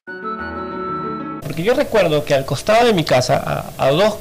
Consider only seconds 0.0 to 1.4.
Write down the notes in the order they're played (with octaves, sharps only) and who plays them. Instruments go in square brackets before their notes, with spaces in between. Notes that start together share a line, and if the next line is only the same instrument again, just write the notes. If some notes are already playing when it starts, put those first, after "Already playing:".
[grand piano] F#3 [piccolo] F#6
[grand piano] A3 [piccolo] E6
[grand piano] E2 [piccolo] F#6
[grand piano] F#3 [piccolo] E6
[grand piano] F#3
D#3
A3
C#4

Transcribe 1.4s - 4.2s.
Porque yo recuerdo que al costado de mi casa, a, dos